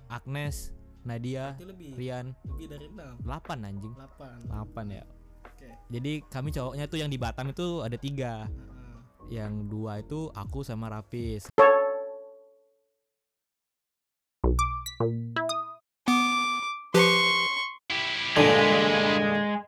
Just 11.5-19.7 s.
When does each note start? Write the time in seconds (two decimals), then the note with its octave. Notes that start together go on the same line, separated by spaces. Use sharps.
11.58 A4 C#5
14.44 B1
14.59 D6
14.86 B6
15.00 A#2
15.36 E4
15.49 D#6
16.08 B3 D6
16.94 F3 G4 B4 C6 C#6
17.91 E4 G4
18.37 E2 G2 A#2 D3 G#3 G#4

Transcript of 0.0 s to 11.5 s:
Agnes, Nadia, lebih. Rian, lebih dari 6 8 anjing. 8 8 ya. Oke. Jadi kami cowoknya tuh yang di Batam itu ada tiga. Nah, Yang dua itu aku sama Rapis.